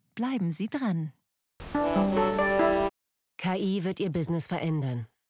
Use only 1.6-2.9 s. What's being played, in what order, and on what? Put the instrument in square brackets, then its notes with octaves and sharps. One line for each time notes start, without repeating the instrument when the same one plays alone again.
[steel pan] D4
[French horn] E3
[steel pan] G3
[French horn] F#3
[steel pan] A4
[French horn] G3 [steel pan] D5
[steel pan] E4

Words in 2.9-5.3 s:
KI wird Ihr Business verändern.